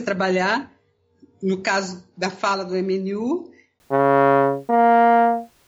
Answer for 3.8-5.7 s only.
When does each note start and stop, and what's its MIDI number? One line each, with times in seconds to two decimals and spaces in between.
3.92 4.58 49
4.70 5.41 58